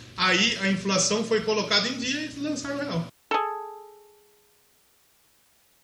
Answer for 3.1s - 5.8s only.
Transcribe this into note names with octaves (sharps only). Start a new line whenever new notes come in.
G#4 A4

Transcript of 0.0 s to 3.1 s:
aí a inflação foi colocada em dia e lançaram o Real.